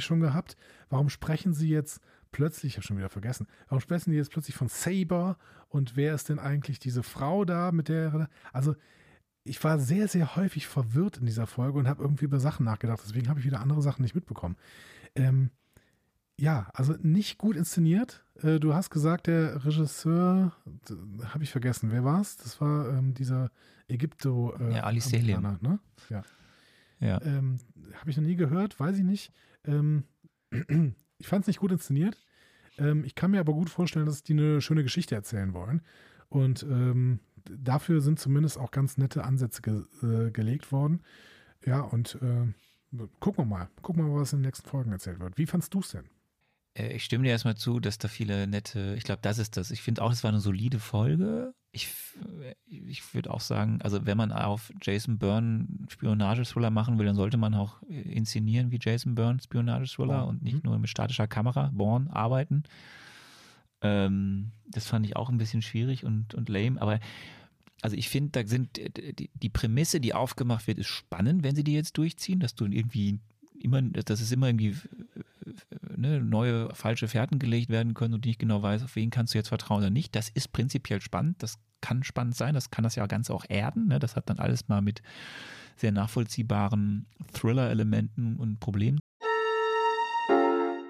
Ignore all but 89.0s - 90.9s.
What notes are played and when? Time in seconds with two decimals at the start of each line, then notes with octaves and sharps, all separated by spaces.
89.24 A4 A#5
90.29 C#4 F4 G4 A4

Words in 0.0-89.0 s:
schon gehabt? Warum sprechen sie jetzt plötzlich, ich habe schon wieder vergessen, warum sprechen sie jetzt plötzlich von Saber und wer ist denn eigentlich diese Frau da, mit der, also ich war sehr, sehr häufig verwirrt in dieser Folge und habe irgendwie über Sachen nachgedacht. Deswegen habe ich wieder andere Sachen nicht mitbekommen. Ähm, ja, also nicht gut inszeniert. Äh, du hast gesagt, der Regisseur, habe ich vergessen, wer war es? Das war ähm, dieser Ägypto. Äh, ja, Ali Selim. Ne? Ja. ja. Ähm, habe ich noch nie gehört, weiß ich nicht. Ähm, ich fand es nicht gut inszeniert. Ähm, ich kann mir aber gut vorstellen, dass die eine schöne Geschichte erzählen wollen. Und ähm, dafür sind zumindest auch ganz nette Ansätze ge äh, gelegt worden. Ja, und äh, gucken wir mal. Gucken wir mal, was in den nächsten Folgen erzählt wird. Wie fandst du es denn? Äh, ich stimme dir erstmal zu, dass da viele nette, ich glaube, das ist das. Ich finde auch, es war eine solide Folge. Ich, ich würde auch sagen, also wenn man auf Jason Byrne Spionage-Thriller machen will, dann sollte man auch inszenieren wie Jason Byrne Spionage-Thriller oh. und nicht mhm. nur mit statischer Kamera, Born, arbeiten. Ähm, das fand ich auch ein bisschen schwierig und, und lame, aber also ich finde, da sind die, die Prämisse, die aufgemacht wird, ist spannend, wenn sie die jetzt durchziehen, dass du irgendwie immer, dass es immer irgendwie ne, neue falsche Fährten gelegt werden können und nicht genau weißt, auf wen kannst du jetzt vertrauen oder nicht. Das ist prinzipiell spannend. Das kann spannend sein. Das kann das ja ganz auch erden. Ne? Das hat dann alles mal mit sehr nachvollziehbaren Thriller-Elementen und Problemen